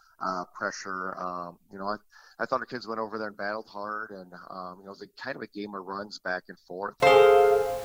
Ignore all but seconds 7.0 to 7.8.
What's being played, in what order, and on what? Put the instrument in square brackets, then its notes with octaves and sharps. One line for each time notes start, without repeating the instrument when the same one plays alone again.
[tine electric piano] G#4 A4 [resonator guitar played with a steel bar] C5 [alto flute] F5